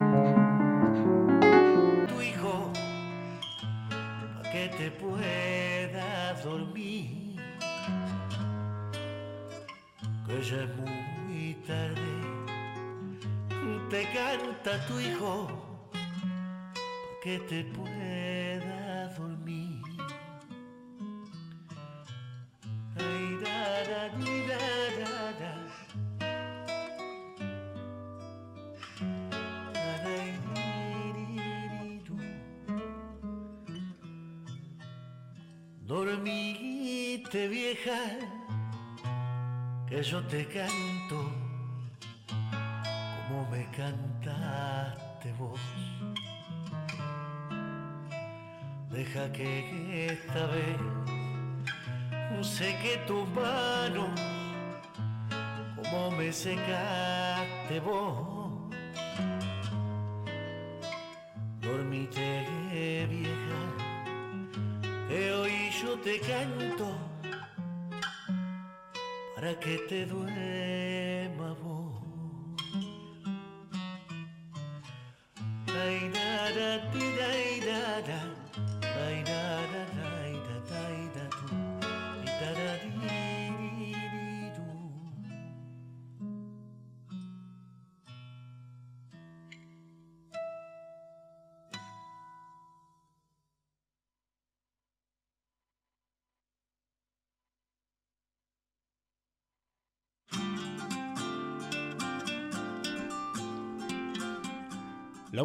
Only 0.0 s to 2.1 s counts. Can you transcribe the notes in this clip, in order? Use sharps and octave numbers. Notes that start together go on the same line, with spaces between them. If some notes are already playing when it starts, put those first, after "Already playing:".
Already playing: D3 G#3
C#3
G#3
D4
A2
F#3
C#4
G#4
D4 F#4
F3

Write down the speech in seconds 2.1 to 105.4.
tu hijo para que te puedas dormir. Que ya es muy tarde. Te canta tu hijo que te puedas dormir. Ay, da, da, da, da, da. Dormite vieja, que yo te canto como me cantaste vos. Deja que esta vez seque tus manos como me secaste vos. Dormite vieja, que hoy yo te canto para que te duerma vos. Ay, da, ti, da. La